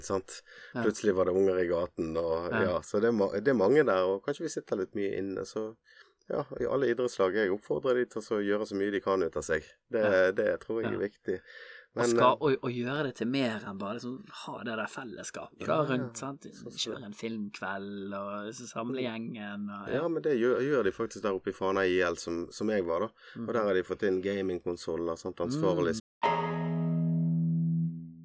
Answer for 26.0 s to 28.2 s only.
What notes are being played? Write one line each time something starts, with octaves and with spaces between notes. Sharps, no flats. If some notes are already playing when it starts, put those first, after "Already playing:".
E2 G#4 C#5 D#5 E5 A#5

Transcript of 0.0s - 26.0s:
sant? Ja. Plutselig var det unger i gaten. og Ja. ja, Så det er, det er mange der, og kanskje vi sitter litt mye inne. Så ja, i alle idrettslag jeg oppfordrer de til å gjøre så mye de kan ut av seg. Det, det tror jeg er viktig. Og, skal, eh, og, og gjøre det til mer enn bare liksom, ha det der fellesskapet Ja, rundt. ja. sant? Kjøre en filmkveld og samle gjengen og Ja, men det gjør, gjør de faktisk der oppe i Fana IL, som, som jeg var, da. Og der har de fått inn gamingkonsoller, ansvarlig Mm.